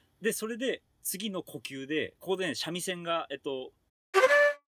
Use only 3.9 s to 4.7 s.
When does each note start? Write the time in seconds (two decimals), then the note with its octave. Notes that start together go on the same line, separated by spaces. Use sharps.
4.14 G4
4.21 C5
4.28 D5